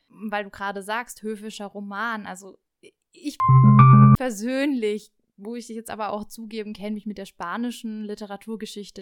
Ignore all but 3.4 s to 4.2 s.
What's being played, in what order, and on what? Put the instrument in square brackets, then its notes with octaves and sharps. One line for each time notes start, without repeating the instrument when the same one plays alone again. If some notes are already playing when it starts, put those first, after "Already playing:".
Already playing: [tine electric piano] C6
C3
G#3
C3 D6
G#3